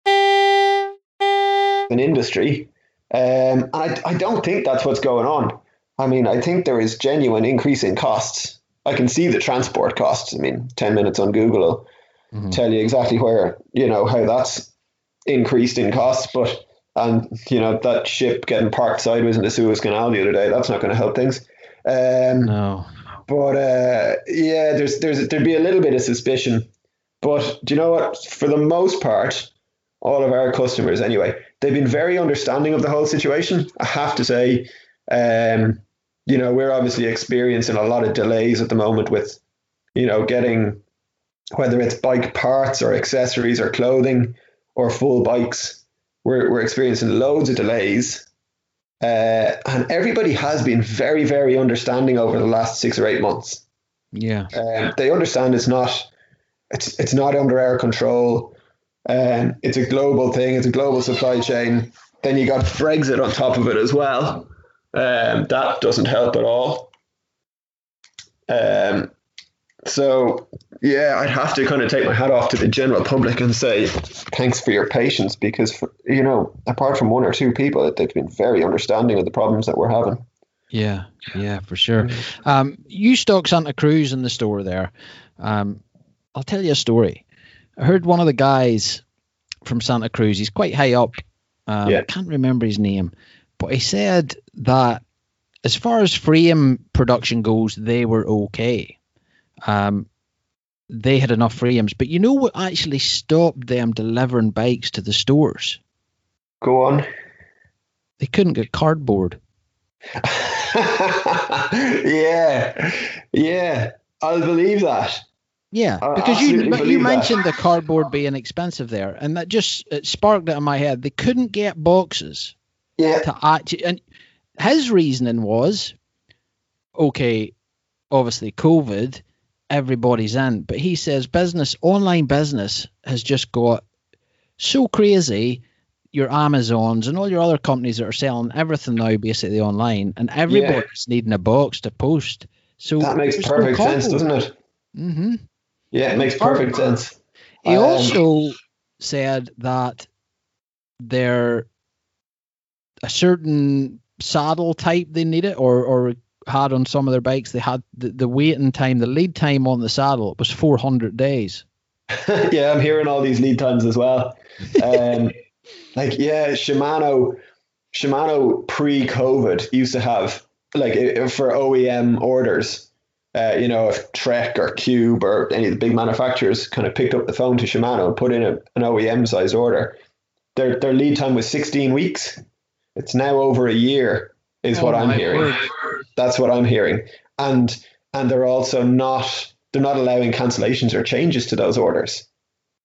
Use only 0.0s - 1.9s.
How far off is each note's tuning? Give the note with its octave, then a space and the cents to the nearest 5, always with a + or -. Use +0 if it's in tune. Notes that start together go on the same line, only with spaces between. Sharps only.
G4 +20
G4 +25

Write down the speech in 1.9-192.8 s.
an industry. Um, and I, I don't think that's what's going on. I mean, I think there is genuine increase in costs. I can see the transport costs. I mean, 10 minutes on Google will tell you exactly where, you know, how that's increased in costs. But, and, you know, that ship getting parked sideways in the Suez Canal the other day, that's not going to help things. Um, No. but uh, yeah, there's there's there'd be a little bit of suspicion. But do you know what? For the most part, all of our customers, anyway, they've been very understanding of the whole situation. I have to say, um, you know, we're obviously experiencing a lot of delays at the moment with, you know, getting whether it's bike parts or accessories or clothing or full bikes. We're we're experiencing loads of delays. Uh, and everybody has been very, very understanding over the last six or eight months. Yeah. Um, they understand it's not it's it's not under our control. Um, it's a global thing. It's a global supply chain. Then you got Brexit on top of it as well. Um, that doesn't help at all. Um, so yeah, I'd have to kind of take my hat off to the general public and say thanks for your patience because for, you know, apart from one or two people, they've been very understanding of the problems that we're having. Yeah, yeah, for sure. Um, you stock Santa Cruz in the store there. Um, I'll tell you a story. I heard one of the guys from Santa Cruz. He's quite high up. Um, Yeah. I can't remember his name, but he said that as far as frame production goes, they were okay. Um, they had enough frames, but you know what actually stopped them delivering bikes to the stores? Go on. They couldn't get cardboard. yeah, yeah, I'll believe that. Yeah, I because you but you believe that. mentioned the cardboard being expensive there, and that just it sparked it in my head. They couldn't get boxes Yeah, to actually, and his reasoning was, okay, obviously COVID, everybody's in, but he says business, online business has just got so crazy. Your Amazons and all your other companies that are selling everything now basically online, and everybody's needing a box to post. So that makes no perfect sense, doesn't it? Mm-hmm. Yeah, it makes perfect sense. He Um, also said that there a certain saddle type they needed or or had on some of their bikes they had the, the waiting time the lead time on the saddle was 400 days yeah, I'm hearing all these lead times as well. Um, like, yeah, Shimano, Shimano pre-COVID used to have like for OEM orders. Uh, you know, if Trek or Cube or any of the big manufacturers kind of picked up the phone to Shimano and put in a, an OEM size order, their their lead time was 16 weeks. It's now over a year, is what Oh I'm hearing. word. That's what I'm hearing, and and they're also not they're not allowing cancellations or changes to those orders.